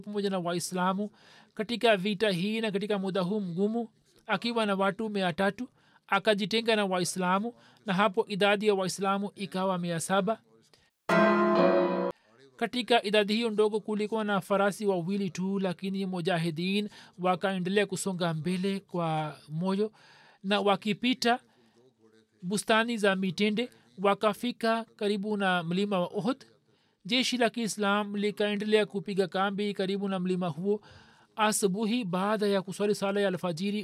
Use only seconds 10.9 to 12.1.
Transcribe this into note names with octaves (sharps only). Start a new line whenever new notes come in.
F3 G#3 D#4 F4 E5
F#3 B3 C#4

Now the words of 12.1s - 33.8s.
katika idadi hiyo ndogo kulikuwa na farasi wawili tu lakini mujahidin wakaendelea kusonga mbele kwa moyo na wakipita bustani za mitende wakafika karibu na mlima wa ohd jeshi la kiislam likaendelea kupiga kambi karibu na mlima huo. Asubuhi baada ya kuswali sala ya alfajiri